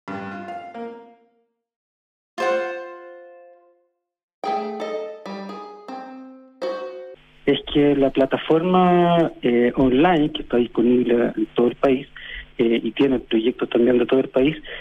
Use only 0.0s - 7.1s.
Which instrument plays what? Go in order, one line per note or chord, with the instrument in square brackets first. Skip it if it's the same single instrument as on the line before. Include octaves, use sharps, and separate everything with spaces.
[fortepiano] G2
F4
F5
A#3
[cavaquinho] F4 C5 F#5
[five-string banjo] A3 G#4 G5
A4 D#5
G3
G#4
C4
F#4 C5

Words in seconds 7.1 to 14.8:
es que la plataforma eh, online, que está disponible en todo el país eh, y tiene proyectos también de todo el país,